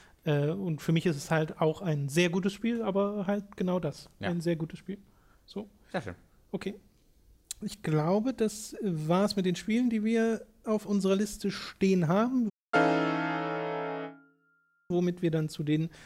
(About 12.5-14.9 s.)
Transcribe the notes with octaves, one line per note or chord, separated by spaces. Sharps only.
E3 C#4 D#4 A4 F5 F6